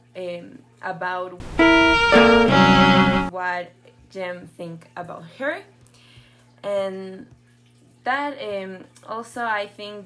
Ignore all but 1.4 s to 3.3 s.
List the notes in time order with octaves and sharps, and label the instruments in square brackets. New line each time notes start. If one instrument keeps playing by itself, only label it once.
[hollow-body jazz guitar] E4 [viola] A#4
[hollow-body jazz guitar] A#3 A4 D5
[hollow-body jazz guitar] C2 [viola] F#3 C#4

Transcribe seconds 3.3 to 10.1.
what Jem think about her. And that um, also I think